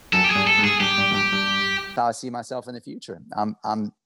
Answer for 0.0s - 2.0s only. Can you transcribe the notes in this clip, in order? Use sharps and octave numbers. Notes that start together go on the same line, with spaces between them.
F#2 A4
G4
G2 G#4
A4
G#2
G#4
G2 G4
G2
F#2
G2
G2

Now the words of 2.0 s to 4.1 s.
how I see myself in the future. I'm I'm